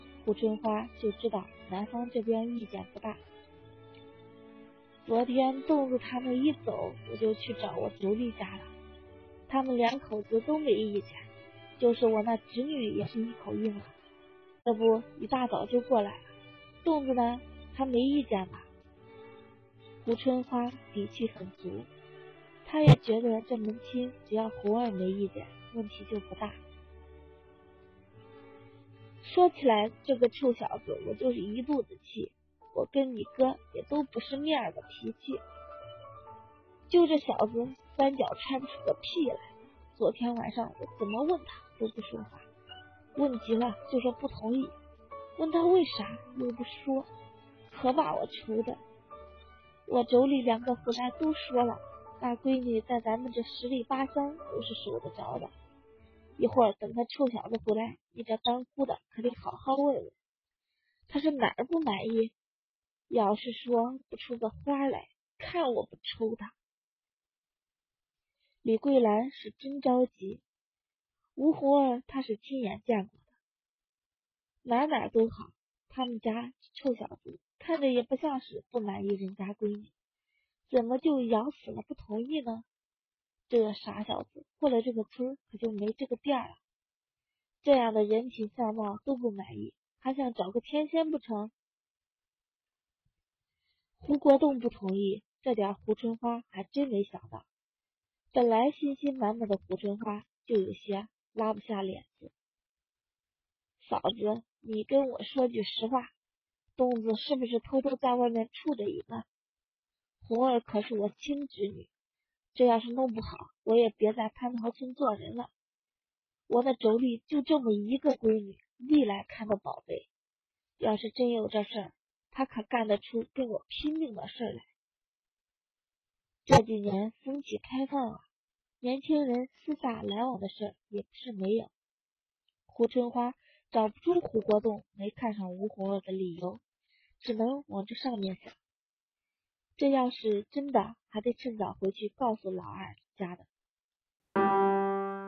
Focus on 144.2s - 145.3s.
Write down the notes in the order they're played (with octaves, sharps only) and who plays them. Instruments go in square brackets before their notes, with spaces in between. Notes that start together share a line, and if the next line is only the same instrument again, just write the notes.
[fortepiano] G3